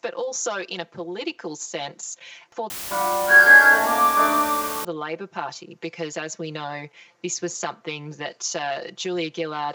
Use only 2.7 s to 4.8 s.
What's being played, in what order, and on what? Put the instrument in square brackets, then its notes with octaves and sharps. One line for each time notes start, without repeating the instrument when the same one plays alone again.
[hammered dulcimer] G3 F4 F#5
[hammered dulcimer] F#4 A4 [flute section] F6 G6 G#6
[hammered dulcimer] D#3 C#4
A3
[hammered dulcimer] A#3 [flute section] D6
[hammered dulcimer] A3 D4 D#4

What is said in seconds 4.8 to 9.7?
the Labor Party, because as we know, this was something that uh, Julia Gillard